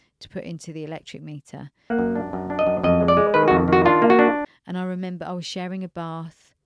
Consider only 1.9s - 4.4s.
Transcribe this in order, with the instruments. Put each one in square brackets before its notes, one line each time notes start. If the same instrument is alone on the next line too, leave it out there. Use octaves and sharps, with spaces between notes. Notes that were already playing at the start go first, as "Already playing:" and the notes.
Already playing: [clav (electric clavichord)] A#3 F#5
F#2
D4
F#2
D4
D#5
F#2
F2 D#5
G#3
D5
G#3
D#3 B4
F2 F#4
D#3 F#4
D4 F4
A#3
F#4
D4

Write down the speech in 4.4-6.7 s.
And I remember I was sharing a bath.